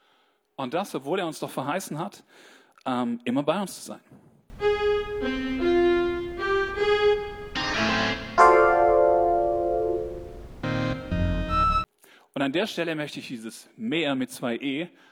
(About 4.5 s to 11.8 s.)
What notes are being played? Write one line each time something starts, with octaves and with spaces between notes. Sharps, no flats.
G#4
C4
F4
G4
G#4
D3 C4 D#4
A2 A3 C#4 E4 A#4 G#5
F#3 C4 C5
F4 F#4 A4 C5 D5 F5
A#2 D#3 C4
F#1 F2 D#4
D1 E6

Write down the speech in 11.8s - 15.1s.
Und an der Stelle möchte ich dieses mehr mit zwei E